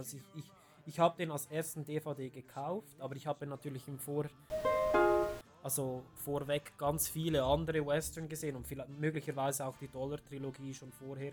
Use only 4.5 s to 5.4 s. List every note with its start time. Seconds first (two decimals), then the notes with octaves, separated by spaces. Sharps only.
4.51 D#5
4.65 C5 D#5
4.94 F4 G#4 F5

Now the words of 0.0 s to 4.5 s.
Also ich, ich, ich habe den als ersten DVD gekauft, aber ich habe natürlich im Vor,